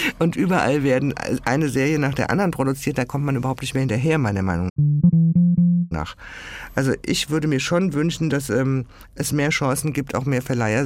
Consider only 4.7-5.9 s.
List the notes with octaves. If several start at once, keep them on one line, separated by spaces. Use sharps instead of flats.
D3
F3
E3
F3
F3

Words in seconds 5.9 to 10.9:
nach. Also ich würde mir schon wünschen, dass ähm, es mehr Chancen gibt, auch mehr Verleiher